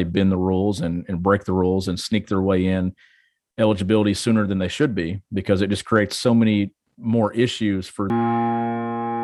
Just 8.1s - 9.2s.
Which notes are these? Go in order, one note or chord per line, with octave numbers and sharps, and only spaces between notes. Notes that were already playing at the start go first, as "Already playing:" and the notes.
Already playing: A#2